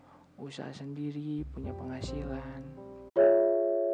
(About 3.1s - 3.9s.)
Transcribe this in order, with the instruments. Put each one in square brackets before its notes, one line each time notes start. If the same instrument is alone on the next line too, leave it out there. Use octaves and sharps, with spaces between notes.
[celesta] F4 G#4 C#5 E5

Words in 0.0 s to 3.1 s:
usaha sendiri punya penghasilan.